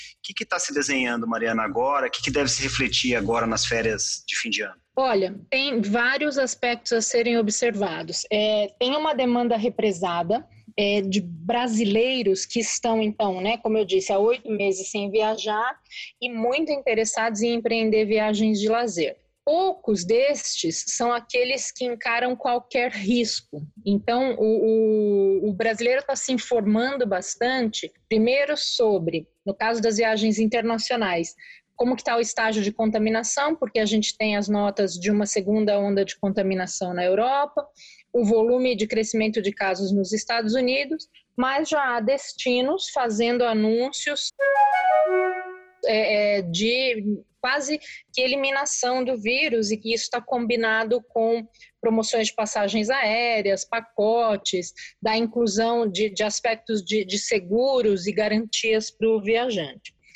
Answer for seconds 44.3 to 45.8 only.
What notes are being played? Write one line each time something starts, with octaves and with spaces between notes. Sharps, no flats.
C#5
G#5
F#5
D#5
F#4